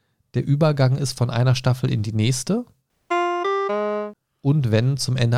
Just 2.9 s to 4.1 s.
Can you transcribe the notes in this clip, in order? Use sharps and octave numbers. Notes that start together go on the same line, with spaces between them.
F4
G4
G#3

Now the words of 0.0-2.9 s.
der Übergang ist von einer Staffel in die nächste.